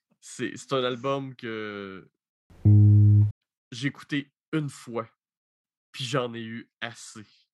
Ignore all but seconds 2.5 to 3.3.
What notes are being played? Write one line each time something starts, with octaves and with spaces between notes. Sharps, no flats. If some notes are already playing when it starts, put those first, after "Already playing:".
G#2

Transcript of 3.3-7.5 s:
j'ai écouté une fois, puis j'en ai eu assez.